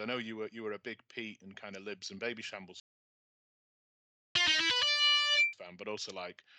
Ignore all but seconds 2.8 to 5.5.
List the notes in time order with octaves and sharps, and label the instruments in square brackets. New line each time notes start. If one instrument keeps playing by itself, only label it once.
[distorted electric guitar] F4
D#4
E4
B4
D5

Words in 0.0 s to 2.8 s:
I know you were you were a big Pete and kind of Libs and Babyshambles